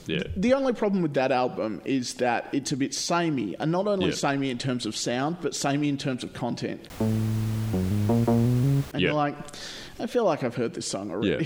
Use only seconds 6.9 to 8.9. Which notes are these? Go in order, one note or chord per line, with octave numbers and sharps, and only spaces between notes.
A2
F#2
G#2
A#2
A#2
B2
C#3